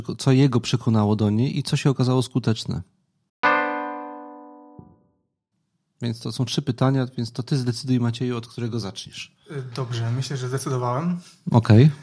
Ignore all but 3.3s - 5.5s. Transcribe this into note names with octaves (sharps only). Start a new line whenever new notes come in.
B3 D4 C5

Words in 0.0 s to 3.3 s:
co jego przekonało do niej i co się okazało skuteczne.